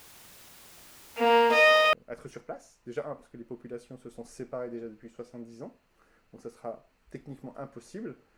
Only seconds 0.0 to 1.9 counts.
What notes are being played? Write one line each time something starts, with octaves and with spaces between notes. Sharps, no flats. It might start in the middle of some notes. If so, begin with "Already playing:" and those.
A#3
D#5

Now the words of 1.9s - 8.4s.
être sur place. Déjà, un, parce que les populations se sont séparées déjà depuis 70 ans. Donc ça sera techniquement impossible.